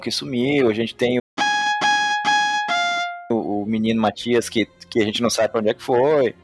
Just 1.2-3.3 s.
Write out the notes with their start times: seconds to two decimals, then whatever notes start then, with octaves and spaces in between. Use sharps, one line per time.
1.37 G#5
1.81 G#5
2.25 G#5
2.69 F5